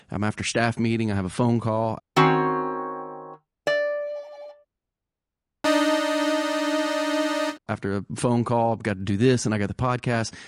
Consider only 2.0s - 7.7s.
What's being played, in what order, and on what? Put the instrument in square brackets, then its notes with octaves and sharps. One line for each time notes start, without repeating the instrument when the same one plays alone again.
[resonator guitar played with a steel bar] D#3 C4 C#4 F#4
D5
[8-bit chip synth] D4 D#4 D#5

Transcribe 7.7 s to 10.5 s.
After a phone call, I've got to do this and I got the podcast.